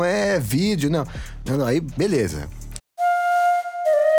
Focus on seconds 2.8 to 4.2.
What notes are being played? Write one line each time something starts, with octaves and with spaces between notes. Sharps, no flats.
F5
D#5
D5
D#5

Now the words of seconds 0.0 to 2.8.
é vídeo, não. Não, não, aí, beleza.